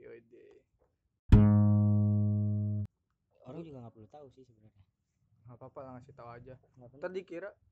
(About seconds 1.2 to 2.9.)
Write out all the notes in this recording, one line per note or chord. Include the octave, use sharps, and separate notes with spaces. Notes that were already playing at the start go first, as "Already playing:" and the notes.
G#2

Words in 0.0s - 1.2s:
Wede.